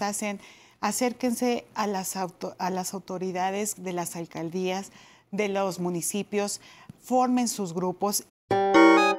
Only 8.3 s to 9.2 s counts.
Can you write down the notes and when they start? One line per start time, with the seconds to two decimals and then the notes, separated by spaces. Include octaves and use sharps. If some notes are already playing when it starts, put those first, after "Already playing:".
8.51 G3
8.74 E4 A#4 C#5 C#6
8.97 G#5 D#6